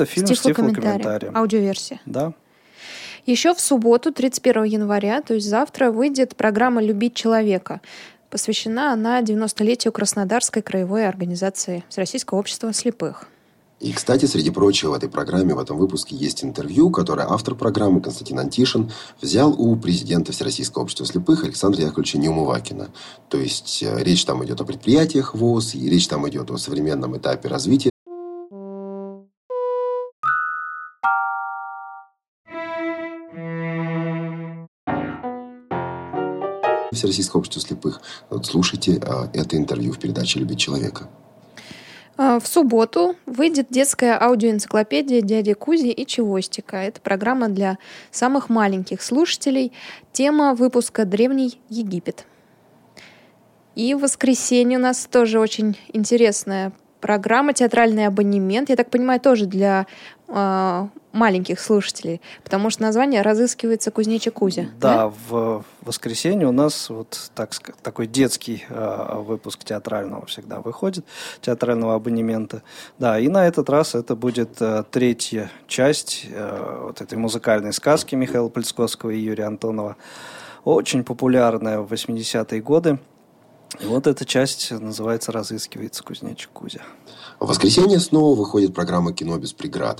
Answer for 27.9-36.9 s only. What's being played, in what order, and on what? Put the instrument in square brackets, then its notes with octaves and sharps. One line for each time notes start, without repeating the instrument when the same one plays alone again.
[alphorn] F4
G3
B4
[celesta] D#6 E6 F#6
G5 A#5 D6 F6
[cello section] E4
E3
[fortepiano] A1 E2 D3
B3
F2 C3
D3 F#3 A#4
G4 D5
F#4 G4 A4 A#4 D#5 G#5